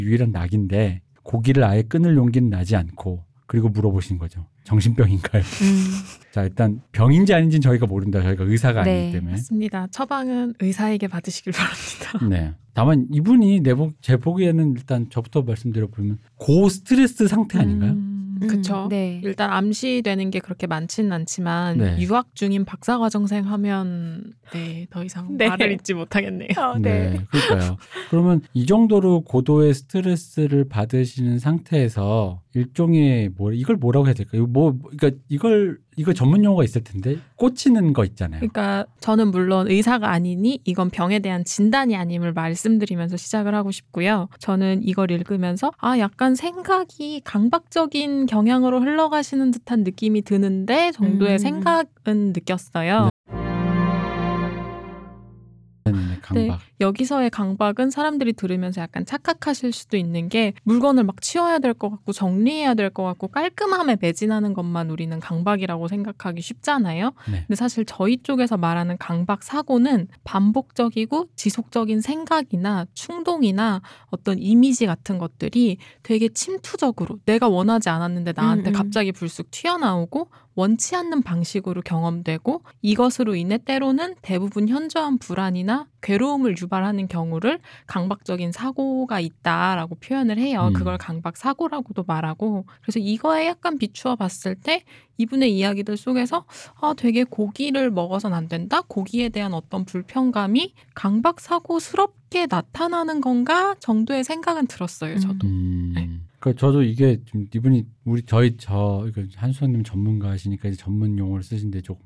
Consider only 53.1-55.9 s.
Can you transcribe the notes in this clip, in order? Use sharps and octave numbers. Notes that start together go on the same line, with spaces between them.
A#1 F3 G3 F4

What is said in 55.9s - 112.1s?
네네네. 강박. 여기서의 강박은 사람들이 들으면서 약간 착각하실 수도 있는 게 물건을 막 치워야 될 것 같고 정리해야 될 것 같고 깔끔함에 매진하는 것만 우리는 강박이라고 생각하기 쉽잖아요. 네. 근데 사실 저희 쪽에서 말하는 강박 사고는 반복적이고 지속적인 생각이나 충동이나 어떤 이미지 같은 것들이 되게 침투적으로 내가 원하지 않았는데 나한테 음, 음. 갑자기 불쑥 튀어나오고 원치 않는 방식으로 경험되고 이것으로 인해 때로는 대부분 현저한 불안이나 괴로움을 유발하는 경우를 강박적인 사고가 있다라고 표현을 해요. 음. 그걸 강박 사고라고도 말하고 그래서 이거에 약간 비추어 봤을 때 이분의 이야기들 속에서 아 되게 고기를 먹어선 안 된다. 고기에 대한 어떤 불편감이 강박 사고스럽게 나타나는 건가 정도의 생각은 들었어요. 저도. 음. 네. 그 저도 이게 좀 이분이 우리 저희 저 한수원님 전문가시니까 이제 전문 용어를 쓰신데 조금